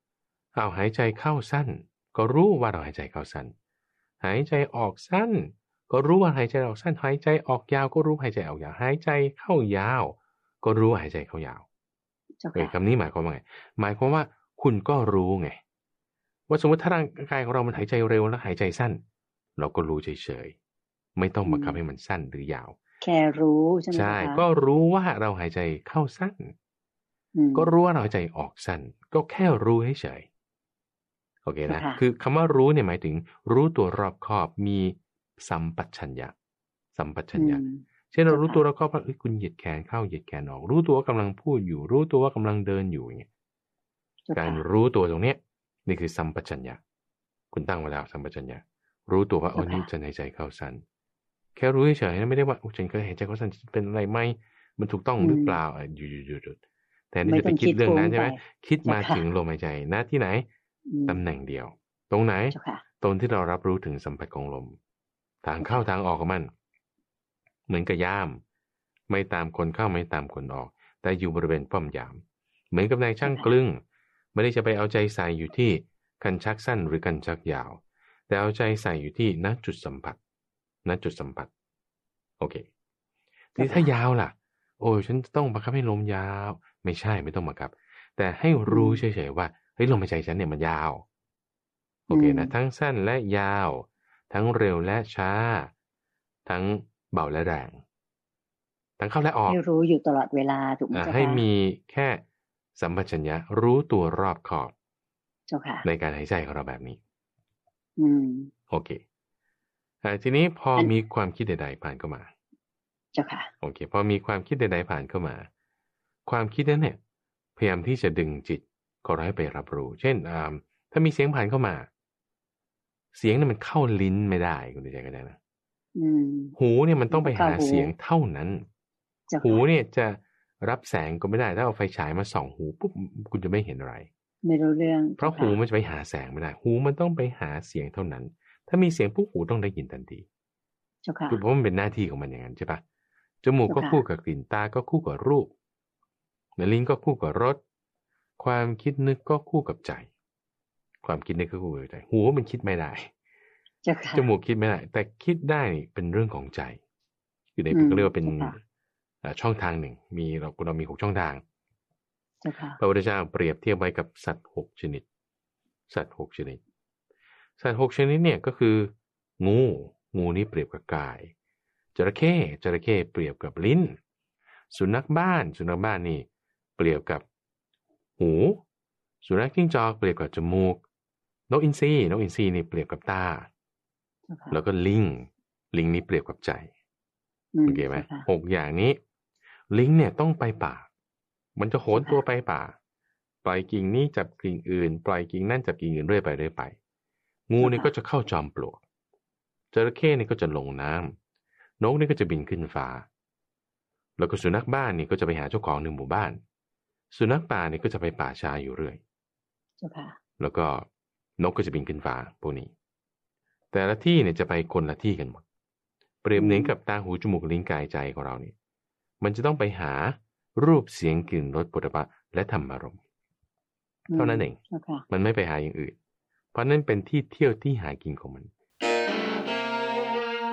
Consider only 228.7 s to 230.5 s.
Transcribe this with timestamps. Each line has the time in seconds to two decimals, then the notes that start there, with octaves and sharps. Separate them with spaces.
228.82 A#2 D#4
229.07 C#2 G3 A3
229.47 C3 A#3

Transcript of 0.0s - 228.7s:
เอาหายใจเข้าสั้นก็รู้ว่าเราหายใจเข้าสั้นหายใจออกสั้นก็รู้ว่าหายใจออกสั้น หายใจออกยาว ก็รู้หายใจออกยาว หายใจเข้ายาวก็รู้หายใจเข้ายาวเออคำนี้หมายความว่าไงหมายความว่าคุณก็รู้ไงว่าสมมติถ้าร่างกายของเรามันหายใจเร็วแล้วหายใจสั้นเราก็รู้เฉยๆ ไม่ต้องบังคับให้มันสั้นหรือยาวแค่รู้ใช่ไหมใช่ ก็รู้ว่าเราหายใจเข้าสั้นก็รู้ว่าเราใจออกสั้นก็แค่รู้เฉยโอเคนะ คือคำว่ารู้เนี่ยหมายถึงรู้ตัวรอบคอบมีสัมปัชัญญะสัมปัชัญญะเช่นเรารู้ตัวรอบคอบว่าคุณเหยียดแขนเข้าเหยียดแขนออก รู้ตัวว่ากำลังพูดอยู่ รู้ตัวว่ากำลังเดินอยู่อย่างเงี้ยการรู้ตัวตรงเนี้ยนี่คือสัมปชัญญะคุณตั้งไว้แล้วสัมปชัญญะรู้ตัวว่าโอ้นี่จะหายใจเข้าสั้นแค่รู้เฉยๆนะไม่ได้ว่าฉันเคยหายใจเข้าสั้นเป็นอะไรไหมมันถูกต้องหรือเปล่าอยู่ๆหยุดแต่นี่จะไปคิดเรื่องนั้นใช่ไหมคิดมาถึงลมหายใจนะที่ไหนตำแหน่งเดียวตรงไหนตรงที่เรารับรู้ถึงสัมผัสของลมทางเข้าทางออกของมันเหมือนกับย่ามไม่ตามคนเข้าไม่ตามคนออกแต่อยู่บริเวณป้อมยามเหมือนกับนายช่างกลึงไม่ได้จะไปเอาใจใส่อยู่ที่กันชักสั้นหรือกันชักยาวแต่เอาใจใส่อยู่ที่ณจุดสัมผัสณจุดสัมผัสโอเคทีถ้ายาวล่ะโอ้ฉันต้องบังคับให้ลมยาวไม่ใช่ไม่ต้องบังคับแต่ให้รู้เฉยๆว่าเฮ้ยลมหายใจฉันเนี่ยมันยาวโอเคนะ ทั้งสั้นและยาวทั้งเร็วและช้าทั้งเบาและแรงทั้งเข้าและออกให้รู้อยู่ตลอดเวลาถูกไหมให้มีแค่สัมปชัญญะรู้ตัวรอบขอบเจ้าค่ะในการหายใจของเราแบบนี้อืมโอเคทีนี้พอมีความคิดใดๆผ่านเข้ามาเจ้าค่ะ โอเค พอมีความคิดใดๆผ่านเข้ามาความคิดนั้นเนี่ยพยายามที่จะดึงจิตของเราให้ไปรับรู้ เช่นถ้ามีเสียงผ่านเข้ามาเสียงเนี่ยมันเข้าลิ้นไม่ได้คุณใจกันนะหูเนี่ยมันต้องไปหาเสียงเท่านั้นหูเนี่ยจะรับแสงก็ไม่ได้ ถ้าเอาไฟฉายมาส่องหูปุ๊บคุณจะไม่เห็นอะไรไม่รู้เรื่อง เพราะหูมันจะไปหาแสงไม่ได้ หูมันต้องไปหาเสียงเท่านั้นถ้ามีเสียงปุ๊บหูต้องได้ยินทันทีคือเพราะมันเป็นหน้าที่ของมันอย่างนั้นใช่ปะจมูกก็คู่กับกลิ่นตาก็คู่กับรูปลิ้นก็คู่กับรสความคิดนึกก็คู่กับใจความคิดนึกก็คู่กับใจหูมันคิดไม่ได้จมูกคิดไม่ได้ แต่คิดได้เป็นเรื่องของใจอยู่ในก็เรียกว่าเป็นช่องทางหนึ่ง มีเราเรามีหกช่องทางพระพุทธเจ้าเปรียบเทียบไว้กับสัตว์หกชนิดสัตว์หกชนิดสัตว์หกชนิดเนี่ยก็คืองูงูนี้เปรียบกับกายจระเข้จระเข้เปรียบกับลิ้นสุนัขบ้าน สุนัขบ้านนี่เปรียบกับหูสุนัขจิ้งจอกเปรียบกับจมูกนกอินทรีนกอินทรีนี่เปรียบกับตาแล้วก็ลิงลิงนี้เปรียบกับใจโอเคไหมหกอย่างนี้ลิงเนี่ยต้องไปป่ามันจะโหนตัวไปป่าปล่อยกิ่งนี้จับกิ่งอื่น ปล่อยกิ่งนั่นจับกิ่งอื่นเรื่อยไปเรื่อยไปงูเนี่ยก็จะเข้าจอมปลวกจระเข้เนี่ยก็จะลงน้ำนกเนี่ยก็จะบินขึ้นฟ้าแล้วก็สุนัขบ้านนี่ก็จะไปหาเจ้าของหนึ่งหมู่บ้านสุนัขป่าเนี่ยก็จะไปป่าชาอยู่เรื่อยแล้วก็นกก็จะบินขึ้นฟ้าพวกนี้แต่ละที่เนี่ยจะไปคนละที่กันหมดเปรียบเหมือนกับตาหูจมูกลิ้นกายใจของเราเนี่ยมันจะต้องไปหารูปเสียงกลิ่นรสปุถะและธรรมารมณ์เท่านั้นเองมันไม่ไปหาอย่างอื่นเพราะนั้นเป็นที่เที่ยวที่หากินของมัน